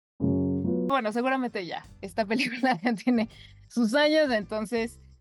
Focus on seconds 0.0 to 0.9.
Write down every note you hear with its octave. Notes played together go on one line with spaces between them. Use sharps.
F#2 C#3 F#3
F#3 B3 F4